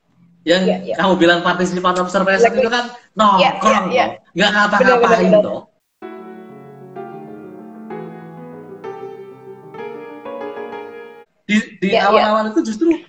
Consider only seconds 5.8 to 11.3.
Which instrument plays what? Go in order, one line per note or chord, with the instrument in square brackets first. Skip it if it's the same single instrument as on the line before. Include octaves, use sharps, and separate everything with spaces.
[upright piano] A3 E4 F#4
F#3
F#3
C#3
C#3
F#3
A3 F4 G4
D#3
G#2
F#3
A3
A3
E3 F#4 G#4
E3
E3
B3
G#2
G3
C3 G4 A4
C3
G3
C3
G3
D#3
A4
A#3 G#4 A#4
D4
D4
A#3 B4 C#5
D4 G#4 A#4
A#3 G#4 A#4
G#4 A#4